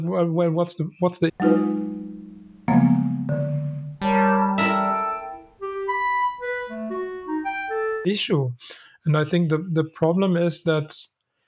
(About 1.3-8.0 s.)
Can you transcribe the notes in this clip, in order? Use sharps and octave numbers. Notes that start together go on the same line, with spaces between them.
F#3 G#3 D#4 F4 B4
C#3 F3 F#3 G#3 A#3 B3
D3
G3 A#4 C#5 A5
E4 A4 A#4 E5 G5
G4
B5
B4
A3
F#4
D#4
G5
A4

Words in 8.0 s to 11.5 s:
issue and i think the the problem is that